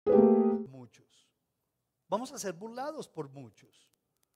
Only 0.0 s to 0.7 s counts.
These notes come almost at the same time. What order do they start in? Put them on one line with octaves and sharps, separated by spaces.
G#4 B4 G4 A3 A#3